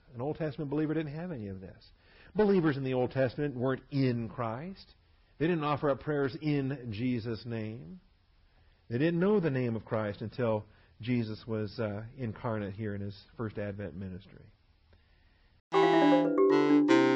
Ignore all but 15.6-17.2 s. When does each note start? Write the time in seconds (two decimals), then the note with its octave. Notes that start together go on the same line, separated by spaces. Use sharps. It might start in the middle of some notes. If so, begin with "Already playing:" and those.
15.73 E3 G4 G5
15.83 F4 F5
15.93 E4 E5
16.02 D4 D5
16.12 C5
16.25 B4
16.38 G4
16.50 D3 F4
16.70 D4
16.89 C3 E4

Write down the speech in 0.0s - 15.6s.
An Old Testament believer didn't have any of this. Believers in the Old Testament weren't in Christ. They didn't offer up prayers in Jesus' name. They didn't know the name of Christ until Jesus was uh, incarnate here in his first Advent ministry.